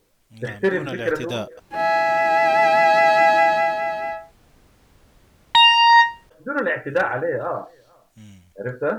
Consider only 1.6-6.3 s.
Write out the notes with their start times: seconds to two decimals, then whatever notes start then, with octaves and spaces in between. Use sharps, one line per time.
1.75 E5 G#5
5.55 A#5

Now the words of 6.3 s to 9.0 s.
بدون الاعتداء عليه آه. مم.